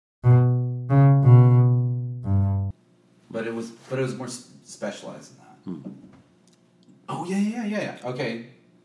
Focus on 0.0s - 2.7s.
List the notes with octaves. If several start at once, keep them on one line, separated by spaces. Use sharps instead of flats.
B2
C#3
B2
G2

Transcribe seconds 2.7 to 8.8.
But it was, but it was more specialized than that. Oh yeah, yeah, yeah, yeah. Okay,